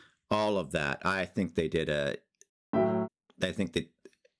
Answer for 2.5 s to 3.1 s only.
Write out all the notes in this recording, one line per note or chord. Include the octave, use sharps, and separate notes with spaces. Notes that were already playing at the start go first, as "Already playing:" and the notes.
A2 F#3 E5 G5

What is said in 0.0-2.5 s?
all of that. I think they did a.